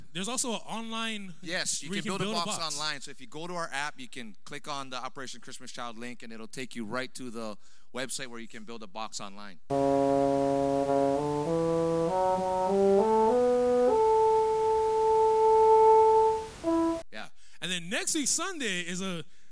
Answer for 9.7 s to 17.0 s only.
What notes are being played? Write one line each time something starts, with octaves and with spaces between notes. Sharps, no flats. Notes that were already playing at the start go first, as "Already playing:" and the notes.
Already playing: C#3
C#3
D3
E3
F#3
F#3
G3
A3
B3
A4
E4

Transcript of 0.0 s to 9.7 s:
There's also an online. Yes, you can, build, a, box online. So if you go to our app, you can click on the Operation Christmas Child link, and it'll take you right to the website where you can build a box online.